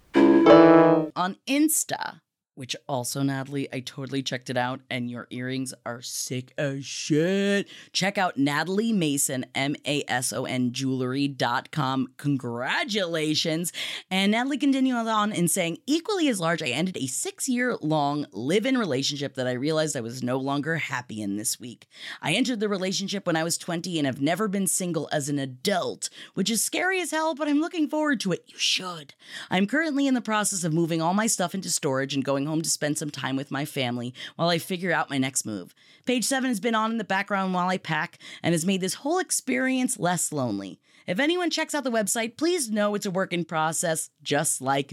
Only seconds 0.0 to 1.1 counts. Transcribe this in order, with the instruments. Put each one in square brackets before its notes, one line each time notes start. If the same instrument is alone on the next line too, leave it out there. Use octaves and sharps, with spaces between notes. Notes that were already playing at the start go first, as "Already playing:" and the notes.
[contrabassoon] C#2 [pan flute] E4
[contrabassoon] D#3 [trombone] E3 [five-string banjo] A4 D5